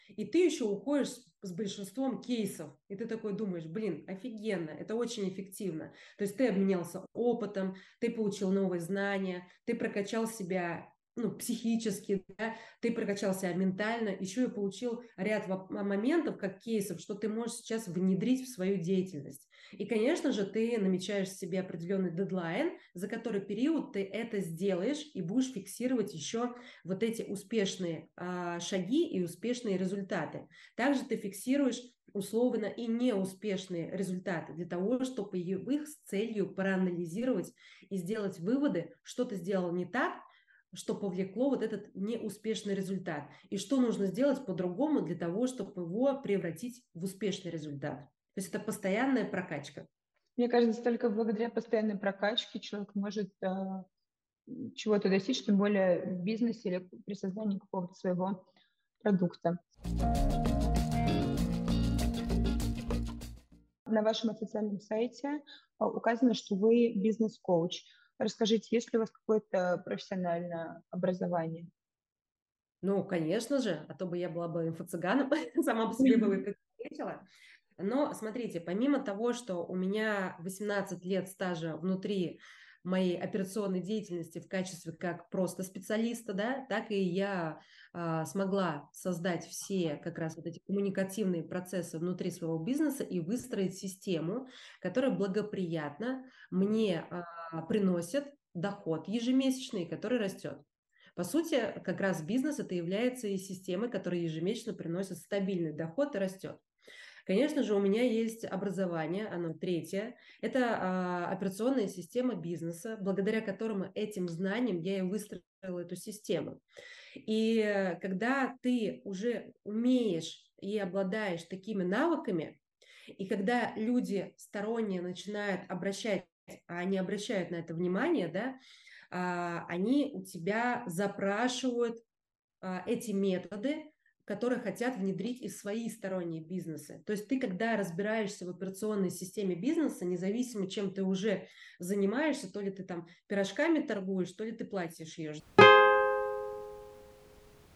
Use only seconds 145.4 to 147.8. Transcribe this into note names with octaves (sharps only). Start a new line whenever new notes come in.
G#4 C5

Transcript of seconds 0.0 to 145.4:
И ты еще уходишь с большинством кейсов, и ты такой думаешь, блин, офигенно, это очень эффективно. То есть ты обменялся опытом, ты получил новые знания, ты прокачал себя ну, психически, да, ты прокачал себя ментально, еще и получил ряд моментов, как кейсов, что ты можешь сейчас внедрить в свою деятельность. И, конечно же, ты намечаешь себе определенный дедлайн, за который период ты это сделаешь и будешь фиксировать еще вот эти успешные а, шаги и успешные результаты. Также ты фиксируешь условно и неуспешные результаты для того, чтобы их с целью проанализировать и сделать выводы, что ты сделал не так, что повлекло вот этот неуспешный результат, и что нужно сделать по-другому для того, чтобы его превратить в успешный результат. То есть это постоянная прокачка. Мне кажется, только благодаря постоянной прокачке человек может э, чего-то достичь, тем более в бизнесе или при создании какого-то своего продукта. На вашем официальном сайте а, указано, что вы бизнес-коуч. Расскажите, есть ли у вас какое-то профессиональное образование? Ну, конечно же, а то бы я была бы инфо-цыганом, сама по себе бы ответила. Но смотрите, помимо того, что у меня 18 лет стажа внутри моей операционной деятельности в качестве как просто специалиста, да, так и я а, смогла создать все как раз вот эти коммуникативные процессы внутри своего бизнеса и выстроить систему, которая благоприятно мне а, приносит доход ежемесячный, который растет. По сути, как раз бизнес это является и системой, которая ежемесячно приносит стабильный доход и растет. Конечно же, у меня есть образование, оно третье. Это а, операционная система бизнеса, благодаря которому этим знаниям я и выстроила эту систему. И когда ты уже умеешь и обладаешь такими навыками, и когда люди сторонние начинают обращать, а они обращают на это внимание, да, а, они у тебя запрашивают а, эти методы, которые хотят внедрить и в свои сторонние бизнесы. То есть ты, когда разбираешься в операционной системе бизнеса, независимо, чем ты уже занимаешься, то ли ты там пирожками торгуешь, то ли ты платье шьешь,